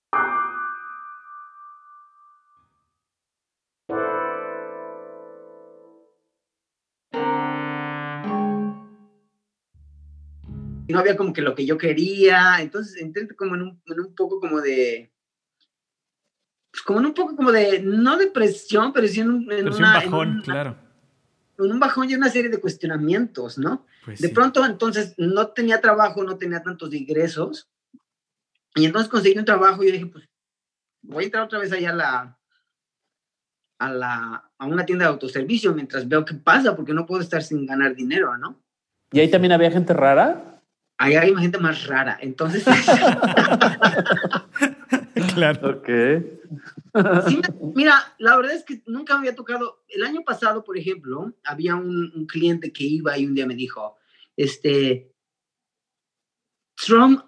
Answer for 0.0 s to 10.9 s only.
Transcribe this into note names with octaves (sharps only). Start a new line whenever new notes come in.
D6 D#6 F#6 G6 C7
E4 A4 B4 C5 D5 F#5
D3 C4 A#4 F#5
D2 G#3 C#5 G5
D2
D1 G#1 C#2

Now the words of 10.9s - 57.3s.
no había como que lo que yo quería. Entonces entré como en un, en un poco como de, pues como en un poco como de, no depresión, pero sí en un, en una, bajón, claro en un bajón y una serie de cuestionamientos, ¿no? Pues de pronto, entonces, no tenía trabajo, no tenía tantos ingresos. Y entonces conseguí un trabajo y dije, pues, voy a entrar otra vez allá a la, a la, a una tienda de autoservicio mientras veo qué pasa, porque no puedo estar sin ganar dinero, ¿no? ¿Y ahí también había gente rara? Ahí hay gente más rara, entonces... claro. Ok mira, la verdad es que nunca me había tocado. El año pasado, por ejemplo, había un, cliente que iba y un día me dijo, este, Trump